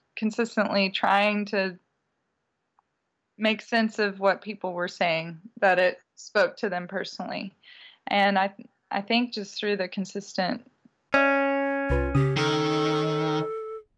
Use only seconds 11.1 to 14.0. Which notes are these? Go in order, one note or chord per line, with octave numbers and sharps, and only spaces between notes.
C#4 D5 E5
C2 F4 B4
C#3 G4 D#6
D#3 A4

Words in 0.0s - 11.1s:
consistently, trying to make sense of what people were saying, that it spoke to them personally. And I, I think just through the consistent,